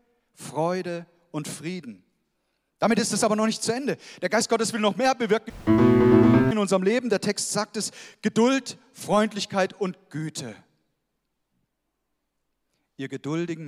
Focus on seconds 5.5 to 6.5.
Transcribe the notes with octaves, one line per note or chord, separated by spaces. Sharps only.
A2
B2
B2
A2
B2
C3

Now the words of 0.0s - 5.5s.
Freude und Frieden. Damit ist es aber noch nicht zu Ende. Der Geist Gottes will noch mehr bewirken